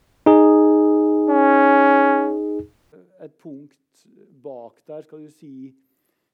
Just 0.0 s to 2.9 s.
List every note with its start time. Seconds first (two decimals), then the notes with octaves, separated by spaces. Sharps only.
0.26 D#4 G#4
1.29 C#4